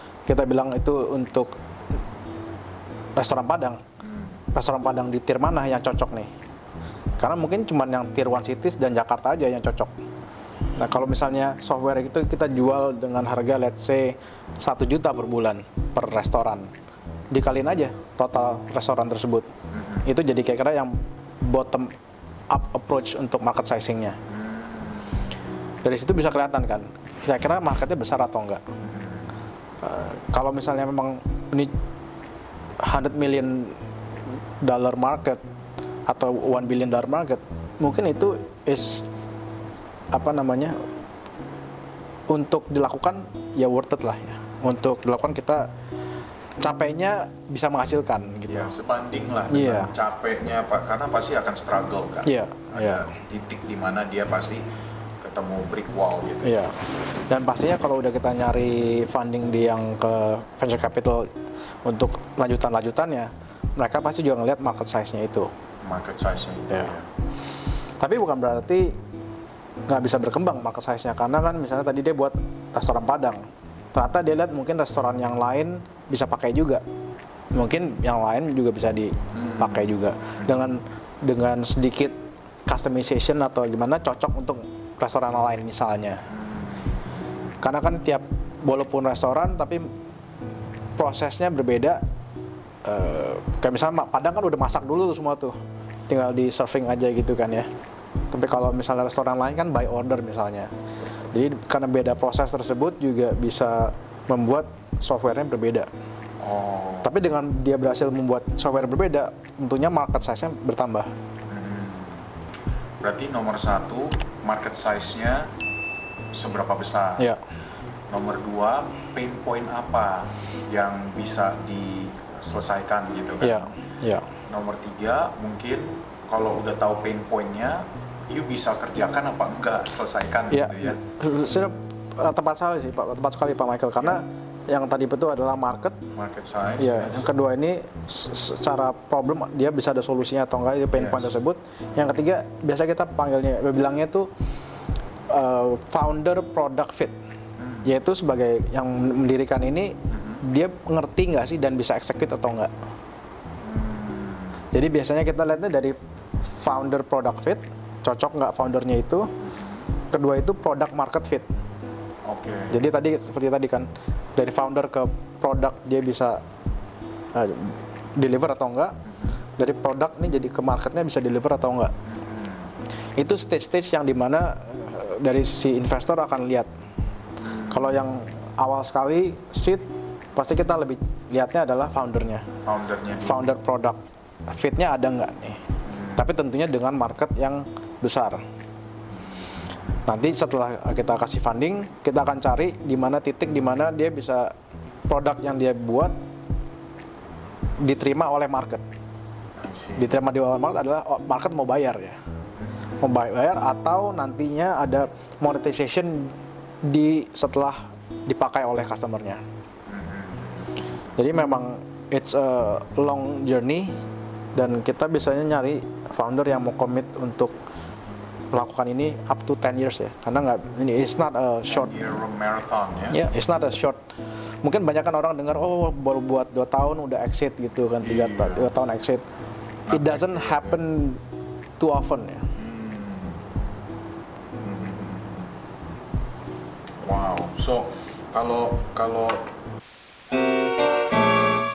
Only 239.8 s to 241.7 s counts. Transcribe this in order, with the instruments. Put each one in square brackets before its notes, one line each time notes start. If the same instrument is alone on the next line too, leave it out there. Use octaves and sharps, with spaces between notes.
[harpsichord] C3 [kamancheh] F#4 A#4
[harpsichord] D4 C5
[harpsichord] A#1 A3 [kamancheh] C#5 D6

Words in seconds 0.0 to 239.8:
kita bilang itu untuk restoran Padang, restoran Padang di tier mana yang cocok nih? Karena mungkin cuma yang tier 1 cities dan Jakarta aja yang cocok. Nah kalau misalnya software itu kita jual dengan harga let's say 1 juta per bulan per restoran. Dikaliin aja total restoran tersebut. Itu jadi kira-kira yang bottom up approach untuk market sizingnya. Dari situ bisa kelihatan kan, kira-kira marketnya besar atau enggak. Uh, kalau misalnya memang ini 100 million dollar market atau 1 billion dollar market, mungkin itu is apa namanya untuk dilakukan ya worth it lah ya. Untuk dilakukan kita capeknya bisa menghasilkan gitu. Ya, sebanding lah dengan capeknya Pak karena pasti akan struggle kan. Iya, Ada iya. titik di mana dia pasti ketemu brick wall gitu. Iya. Dan pastinya kalau udah kita nyari funding di yang ke venture capital untuk lanjutan-lanjutannya, mereka pasti juga ngelihat market size-nya itu. Market size-nya itu. Iya. ya. Tapi bukan berarti nggak bisa berkembang market size-nya karena kan misalnya tadi dia buat restoran Padang. Ternyata dia lihat mungkin restoran yang lain bisa pakai juga. Mungkin yang lain juga bisa dipakai juga dengan dengan sedikit customization atau gimana cocok untuk restoran lain misalnya. Karena kan tiap walaupun restoran tapi prosesnya berbeda. Eh, kayak misalnya Padang kan udah masak dulu tuh semua tuh, tinggal di serving aja gitu kan ya. Tapi kalau misalnya restoran lain kan by order misalnya. Jadi karena beda proses tersebut juga bisa membuat softwarenya berbeda. Oh, Tapi dengan dia berhasil membuat software berbeda, tentunya market size-nya bertambah. berarti nomor satu market size-nya seberapa besar? Ya, Nomor dua pain point apa yang bisa diselesaikan gitu kan? ya, ya. Nomor tiga mungkin kalau udah tahu pain point-nya, you bisa kerjakan apa enggak selesaikan Ya, gitu ya. sudah eh, tepat sekali sih Pak, tepat sekali Pak Michael karena yang tadi itu adalah market Market size. Ya, yes. yang kedua ini secara problem dia bisa ada solusinya atau enggak itu pain point Yes. tersebut. Yang ketiga biasa kita panggilnya bilangnya itu uh, founder product fit. Hmm. Yaitu sebagai yang mendirikan ini dia ngerti nggak sih dan bisa execute atau enggak. Hmm. Jadi biasanya kita lihatnya dari founder product fit, cocok nggak foundernya itu. Kedua itu product market fit. Oke. Jadi tadi seperti tadi kan dari founder ke produk dia bisa uh, deliver atau enggak. Dari produk ini jadi ke marketnya bisa deliver atau enggak. Itu stage-stage yang di mana uh, dari si investor akan lihat. Kalau yang awal sekali seed pasti kita lebih lihatnya adalah foundernya, Foundernya founder produk fitnya ada nggak nih. Tapi tentunya dengan market yang besar. Nanti setelah kita kasih funding, kita akan cari di mana titik di mana dia bisa produk yang dia buat diterima oleh market. Diterima di oleh market adalah oh, market mau bayar ya. Mau bayar atau nantinya ada monetization di setelah dipakai oleh customernya. Jadi memang it's a long journey dan kita biasanya nyari founder yang mau commit untuk melakukan ini up to 10 years ya karena nggak ini it's not a short marathon ya. ya it's not a short mungkin banyak kan orang dengar oh baru buat dua tahun udah exit gitu kan tiga, tiga tahun exit it doesn't happen too often ya Wow. So kalau kalau